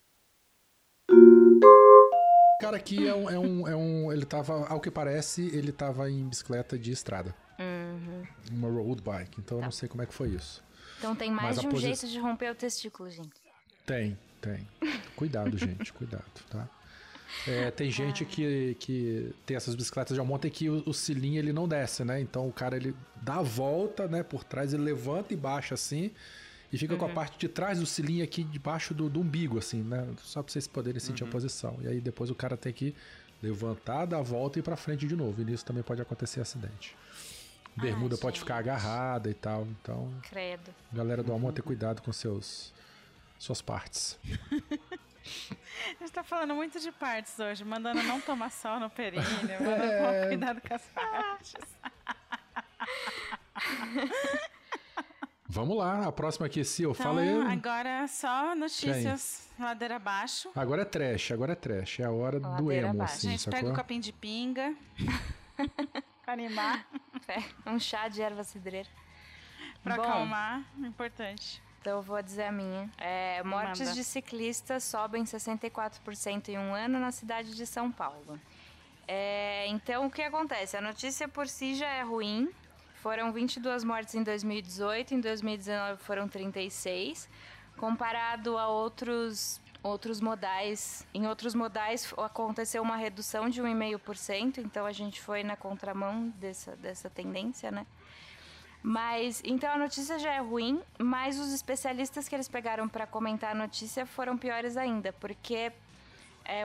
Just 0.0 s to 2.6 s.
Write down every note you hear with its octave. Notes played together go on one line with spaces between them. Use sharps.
A#3 F4 F#4
G#4 C5 C6 D6
F5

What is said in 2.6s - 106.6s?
cara aqui é um, é um, é um. Ele tava, ao que parece, ele tava em bicicleta de estrada. Uhum. Uma road bike. Então tá. eu não sei como é que foi isso. Então tem mais mas de um posi... jeito de romper o testículo, gente. Tem, tem. Cuidado, gente, cuidado, tá? É, tem gente que, que tem essas bicicletas de moto que o, o cilinho ele não desce, né? Então o cara ele dá a volta, né, por trás, ele levanta e baixa assim. E fica uhum. com a uhum. parte de trás do cilinho aqui debaixo do, do umbigo, assim, né? Só pra vocês poderem sentir uhum. a posição. E aí depois o cara tem que levantar, dar a volta e ir pra frente de novo. E nisso também pode acontecer acidente. Bermuda ah, pode ficar agarrada e tal. Então. Credo. Galera do amor, ter cuidado com seus suas partes. A gente tá falando muito de partes hoje, mandando não tomar sol no períneo, mandando é... cuidado com as partes. Vamos lá, a próxima aqui, Sil, então, fala aí. Agora só notícias Quem? ladeira abaixo. Agora é trash, agora é trash. É a hora ladeira do emo, abaixo. assim, A gente sacou? pega um copinho de pinga. animar. É, um chá de erva cidreira. Pra Bom, acalmar, importante. Então eu vou dizer a minha. É, mortes Manda. de ciclistas sobem 64% em um ano na cidade de São Paulo. É, então o que acontece? A notícia por si já é ruim. Foram 22 mortes em 2018, em 2019 foram 36. Comparado a outros outros modais. Em outros modais aconteceu uma redução de 1,5%, então a gente foi na contramão dessa, dessa tendência, né? Mas então a notícia já é ruim, mas os especialistas que eles pegaram para comentar a notícia foram piores ainda, porque é,